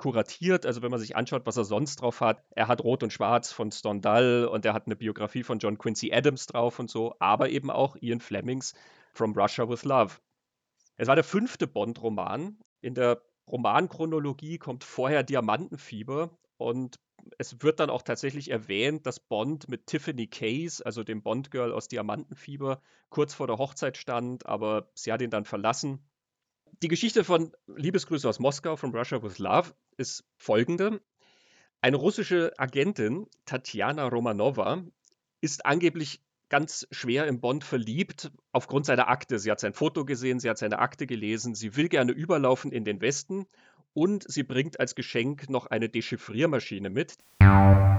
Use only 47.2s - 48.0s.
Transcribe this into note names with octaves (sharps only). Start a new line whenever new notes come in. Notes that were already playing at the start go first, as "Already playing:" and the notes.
G2